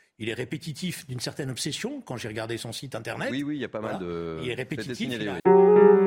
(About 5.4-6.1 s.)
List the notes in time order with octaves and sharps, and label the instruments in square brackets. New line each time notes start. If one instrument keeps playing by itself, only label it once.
[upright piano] F#3 [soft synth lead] G4
[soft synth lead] G#4
[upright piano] G3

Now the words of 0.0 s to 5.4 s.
il est répétitif d'une certaine obsession quand j'ai regardé son site internet. Oui, oui, il y a pas mal de. Il est répétitif.